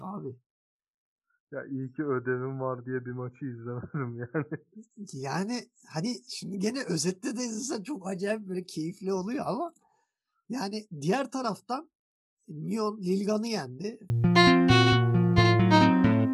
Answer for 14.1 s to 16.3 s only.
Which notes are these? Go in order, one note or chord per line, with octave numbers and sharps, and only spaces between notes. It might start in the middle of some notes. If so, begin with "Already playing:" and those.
Already playing: A#2
F3
F4
C4
A#2 F#4
A#2
F3
A2 F4
F#3
D#4
C4
A2